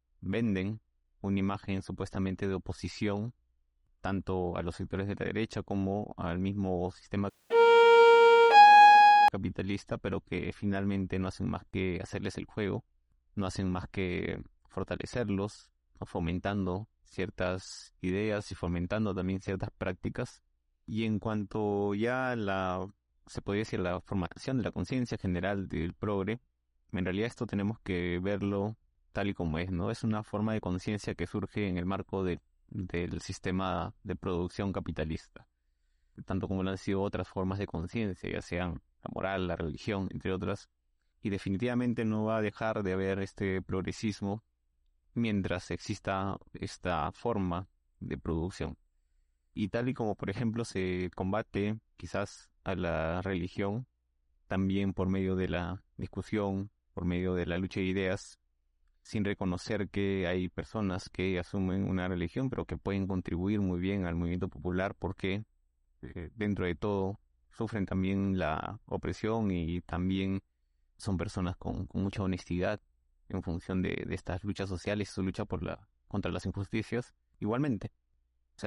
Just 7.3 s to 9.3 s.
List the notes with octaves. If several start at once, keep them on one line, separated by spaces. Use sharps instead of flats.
A#4
G#5